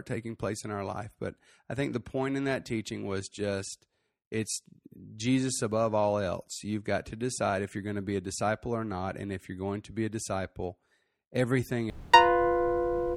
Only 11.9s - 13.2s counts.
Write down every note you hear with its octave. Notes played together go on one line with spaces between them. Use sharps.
F4 B4 A#5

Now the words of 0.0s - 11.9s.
taking place in our life. But I think the point in that teaching was just it's Jesus above all else. You've got to decide if you're going to be a disciple or not. And if you're going to be a disciple, everything